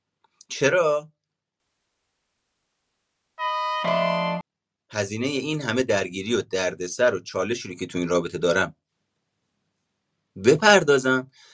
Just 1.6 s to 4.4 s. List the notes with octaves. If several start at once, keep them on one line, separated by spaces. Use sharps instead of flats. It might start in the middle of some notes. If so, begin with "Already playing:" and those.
D#5 B5
F3 A3 D4 D5 D#5 C6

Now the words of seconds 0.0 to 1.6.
چرا؟